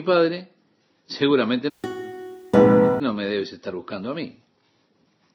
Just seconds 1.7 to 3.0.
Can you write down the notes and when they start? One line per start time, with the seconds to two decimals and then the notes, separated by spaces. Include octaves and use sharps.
1.84 F#4
2.53 A#1 G#2 C3 B3 B4